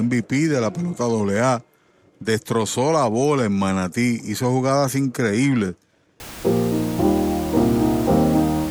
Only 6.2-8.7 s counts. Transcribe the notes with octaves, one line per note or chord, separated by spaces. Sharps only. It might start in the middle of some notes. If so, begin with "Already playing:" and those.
A#2 F3 A#3 G4
D#4
D#2 D#3 G3 F4
C2 A#2 G3 A#3 D#4
D#4
D#2 D#3 G3 A#3 C4
D#4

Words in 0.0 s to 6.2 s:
MVP de la pelota AA. Destrozó la bola en Manatí, hizo jugadas increíbles.